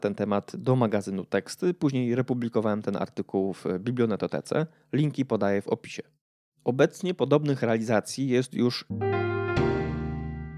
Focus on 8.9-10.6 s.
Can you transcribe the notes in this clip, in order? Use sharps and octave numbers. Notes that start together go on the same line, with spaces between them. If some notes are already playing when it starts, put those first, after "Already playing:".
Already playing: G#2 G3 A#3
G4
F4
F4
D2 C3 D#3 A#3 G4